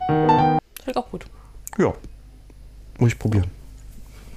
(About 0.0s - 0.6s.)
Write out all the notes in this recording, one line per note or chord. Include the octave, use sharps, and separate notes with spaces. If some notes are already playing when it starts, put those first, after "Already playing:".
Already playing: F#5
D#3
B3
A5
D#3 G5